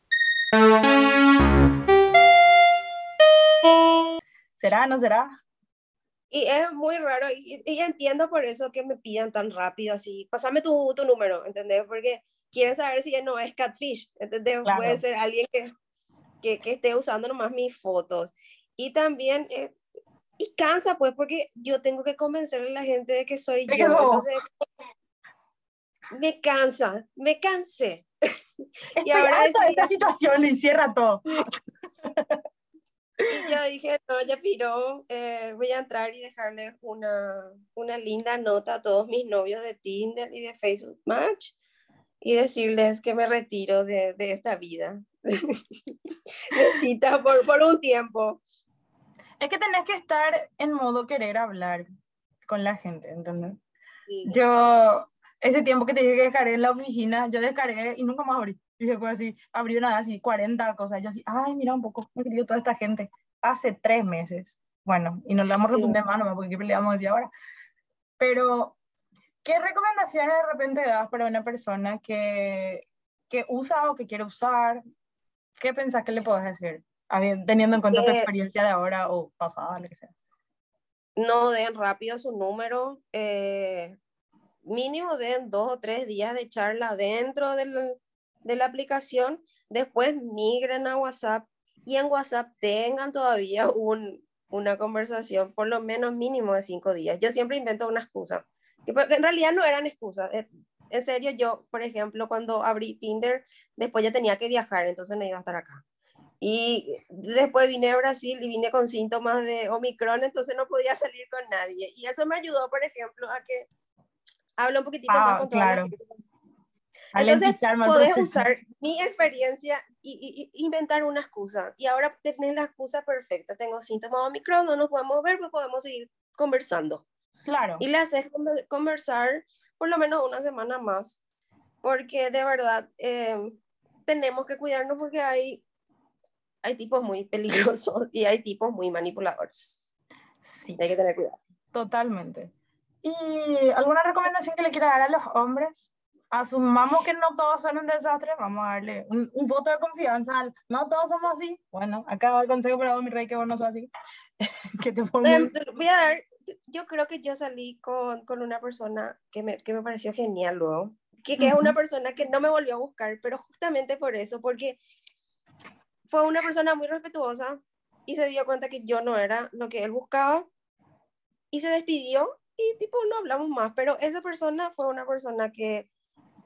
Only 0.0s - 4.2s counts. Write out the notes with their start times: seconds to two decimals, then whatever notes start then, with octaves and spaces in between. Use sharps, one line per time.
0.11 A#6
0.53 A3
0.83 C#4
1.39 C#2
1.88 G4
2.15 F5
3.20 D#5
3.64 E4